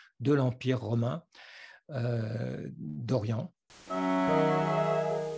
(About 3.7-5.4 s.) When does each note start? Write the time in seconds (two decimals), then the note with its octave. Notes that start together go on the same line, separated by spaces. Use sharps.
3.90 F#3 C#4 E5
4.28 D#3 A#4 D#5
4.57 G#4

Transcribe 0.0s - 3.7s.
de l'Empire romain euh, d'Orient